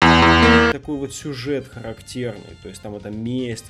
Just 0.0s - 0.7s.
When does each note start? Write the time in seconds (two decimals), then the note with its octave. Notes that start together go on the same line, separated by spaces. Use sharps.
0.02 E2
0.22 E2
0.42 A#3